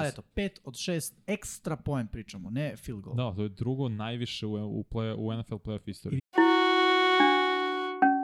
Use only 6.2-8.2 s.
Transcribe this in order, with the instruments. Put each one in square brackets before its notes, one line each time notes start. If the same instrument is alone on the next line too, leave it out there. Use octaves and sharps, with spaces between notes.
[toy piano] E4 [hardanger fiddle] F#4
[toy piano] D4
C#4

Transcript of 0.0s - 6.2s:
Ali eto, pet od šest ekstra point pričamo, ne field goal. Da, to je drugo najviše u, u, play, u NFL playoff istoriji.